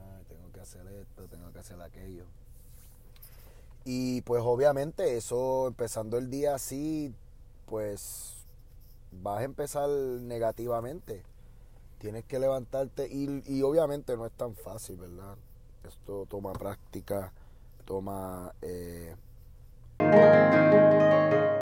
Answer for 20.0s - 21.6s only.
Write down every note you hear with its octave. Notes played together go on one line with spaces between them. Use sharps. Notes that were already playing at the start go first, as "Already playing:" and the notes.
Already playing: G#2 D#3 F3 A#3 C5
G#3 A#4
G#4
C4
D#3 C5
G#3
G#3
D#5
C4 C#5
C#3 D#5